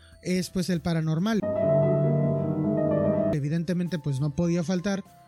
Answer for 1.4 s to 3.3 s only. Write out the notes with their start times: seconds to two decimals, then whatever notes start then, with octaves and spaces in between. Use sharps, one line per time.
1.42 G2 D#5
1.56 E5
1.62 D3
1.69 E5
1.82 F#3 E5
2.03 A#3
2.24 G2
2.43 D#3
2.64 G#3 E5
2.77 D#5
2.84 G2
2.91 D5
3.04 G#2 D#5
3.13 E5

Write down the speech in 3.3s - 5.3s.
Evidentemente pues no podía faltar